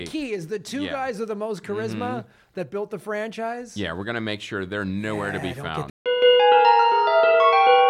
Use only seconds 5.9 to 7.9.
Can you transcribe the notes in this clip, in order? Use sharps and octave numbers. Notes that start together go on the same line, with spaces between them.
B4
B4
G#5
A#4
A#5
F6
G#4
E5
A#4
C#6
G5
B4